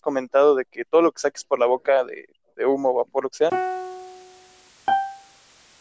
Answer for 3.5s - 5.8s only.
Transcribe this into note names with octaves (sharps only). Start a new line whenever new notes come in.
F#4
G5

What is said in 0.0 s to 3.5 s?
comentado, de que todo lo que saques por la boca de, de humo, vapor, lo que sea,